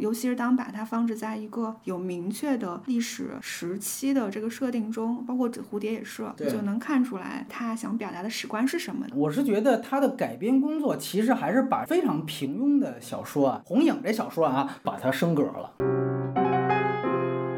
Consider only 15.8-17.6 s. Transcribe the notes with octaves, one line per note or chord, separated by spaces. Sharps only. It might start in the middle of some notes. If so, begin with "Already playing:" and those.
Already playing: C2 C3 F#3 C#4
C3 F#3 C4 F#5
G#5
F#4 F#5
G#4 G#5
C3 F3 C4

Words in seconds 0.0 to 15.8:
尤其是当把它放置在一个有明确的历史时期的这个设定中，包括《纸蝴蝶》也是，就能看出来他想表达的史观是什么。我是觉得他的改编工作其实还是把非常平庸的小说啊，红影这小说啊，把它升格了。